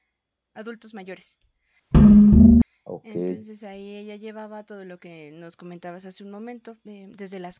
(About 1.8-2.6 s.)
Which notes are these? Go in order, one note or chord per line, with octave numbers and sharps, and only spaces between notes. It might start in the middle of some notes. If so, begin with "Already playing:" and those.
G#3
D#2